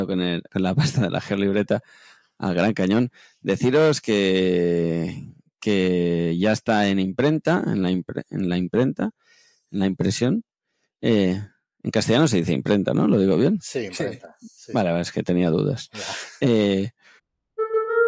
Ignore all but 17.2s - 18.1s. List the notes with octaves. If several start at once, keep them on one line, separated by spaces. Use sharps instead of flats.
A4
A4
A#4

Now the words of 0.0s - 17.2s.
con, el- con la pasta de la geolibreta al Gran Cañón. Deciros que, que ya está en imprenta, en la, impre- en la imprenta, en la impresión. Eh, en castellano se dice imprenta, ¿no? ¿Lo digo bien? Sí, imprenta. sí. Vale, es que tenía dudas. Eh,